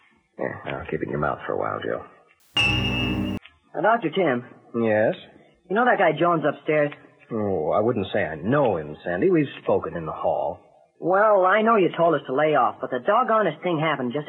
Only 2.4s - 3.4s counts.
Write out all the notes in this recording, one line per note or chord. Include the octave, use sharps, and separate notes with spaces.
B1 G2 E7 F7